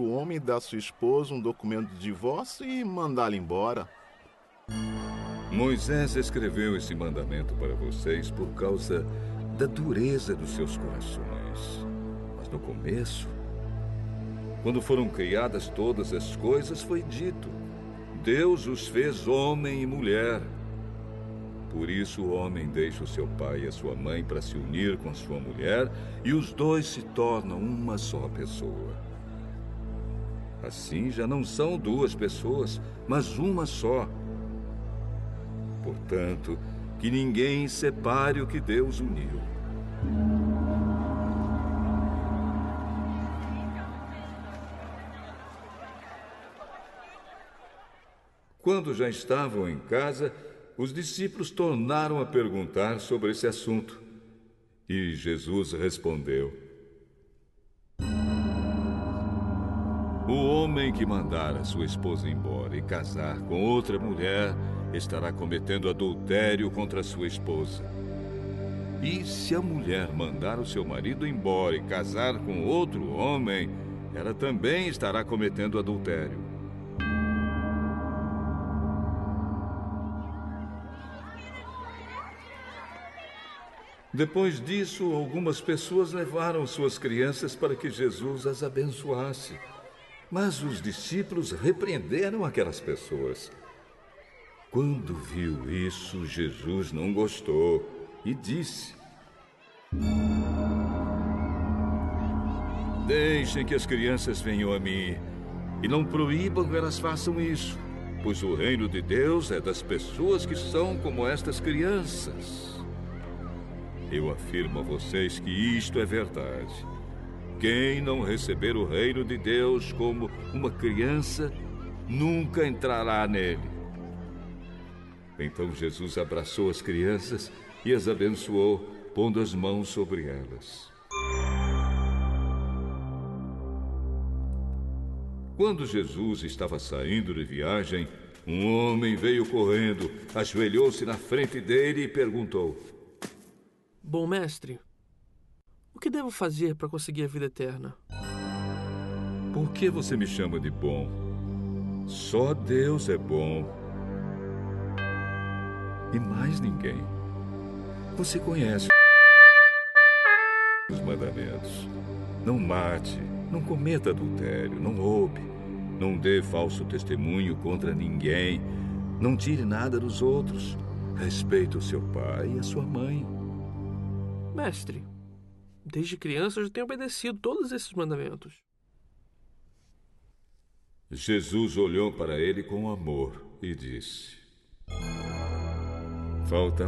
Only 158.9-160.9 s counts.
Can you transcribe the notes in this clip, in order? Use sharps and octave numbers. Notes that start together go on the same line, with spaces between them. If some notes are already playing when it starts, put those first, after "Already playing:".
Already playing: D5
D5
G#4
A4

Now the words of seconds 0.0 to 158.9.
o homem dar à sua esposa um documento de divórcio e mandá-la embora. Moisés escreveu esse mandamento para vocês por causa da dureza dos seus corações. Mas no começo, quando foram criadas todas as coisas, foi dito: Deus os fez homem e mulher. Por isso o homem deixa o seu pai e a sua mãe para se unir com a sua mulher, e os dois se tornam uma só pessoa. Assim já não são duas pessoas, mas uma só. Portanto, que ninguém separe o que Deus uniu. Quando já estavam em casa, os discípulos tornaram a perguntar sobre esse assunto. E Jesus respondeu: O homem que mandar a sua esposa embora e casar com outra mulher estará cometendo adultério contra sua esposa. E se a mulher mandar o seu marido embora e casar com outro homem, ela também estará cometendo adultério. Depois disso, algumas pessoas levaram suas crianças para que Jesus as abençoasse. Mas os discípulos repreenderam aquelas pessoas. Quando viu isso, Jesus não gostou e disse: Deixem que as crianças venham a mim e não proíbam que elas façam isso, pois o reino de Deus é das pessoas que são como estas crianças. Eu afirmo a vocês que isto é verdade. Quem não receber o reino de Deus como uma criança, nunca entrará nele. Então Jesus abraçou as crianças e as abençoou, pondo as mãos sobre elas. Quando Jesus estava saindo de viagem, um homem veio correndo, ajoelhou-se na frente dele e perguntou: Bom mestre, o que devo fazer para conseguir a vida eterna? Por que você me chama de bom? Só Deus é bom. E mais ninguém. Você conhece